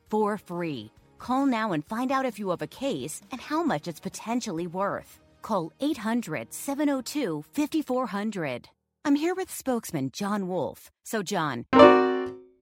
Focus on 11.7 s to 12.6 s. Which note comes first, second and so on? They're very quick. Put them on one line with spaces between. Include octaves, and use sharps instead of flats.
C4 A#4 D5 F#4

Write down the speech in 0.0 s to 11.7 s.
for free. Call now and find out if you have a case and how much it's potentially worth. Call 800 702 5400. I'm here with spokesman John Wolf. So, John,